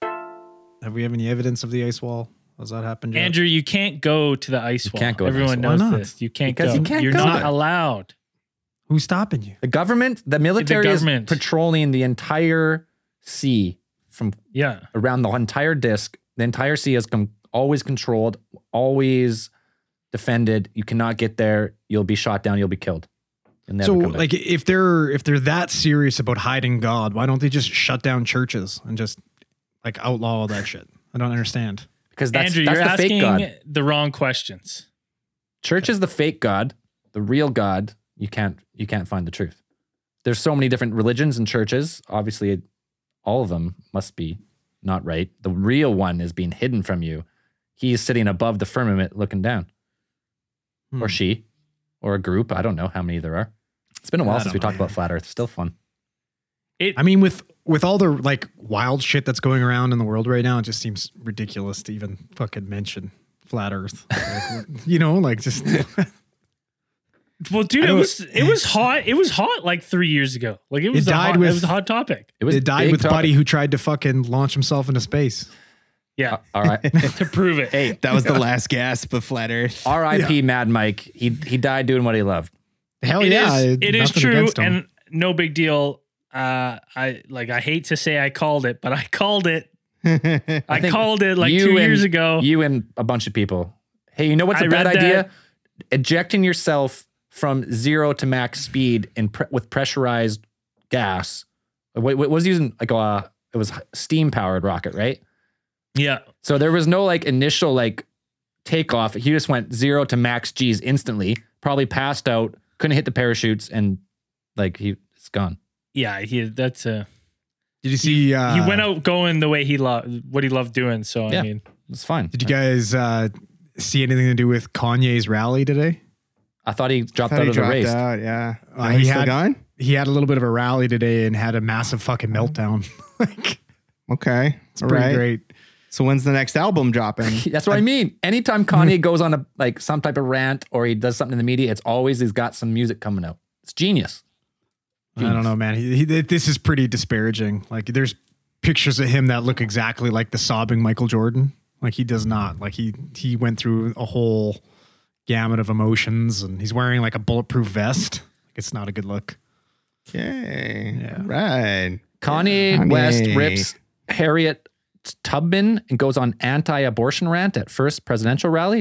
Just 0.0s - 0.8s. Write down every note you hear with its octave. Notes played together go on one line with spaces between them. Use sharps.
F4 A4 E5